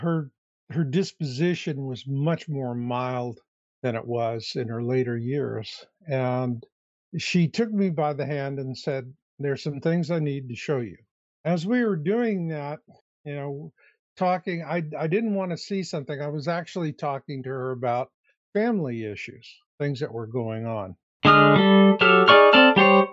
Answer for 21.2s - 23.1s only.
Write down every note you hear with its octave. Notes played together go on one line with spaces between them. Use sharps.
D3 G#3 D#6 F6
G3 A4
F#3 G4 A4 F6
D#4 G#4 D5 C#6 F6
C4 A4 D5 A5 F6
G3 G4 C5 C#5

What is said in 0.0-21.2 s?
her her disposition was much more mild than it was in her later years. And she took me by the hand and said, There's some things I need to show you. As we were doing that, you know, talking, I, I didn't want to see something. I was actually talking to her about family issues, things that were going on.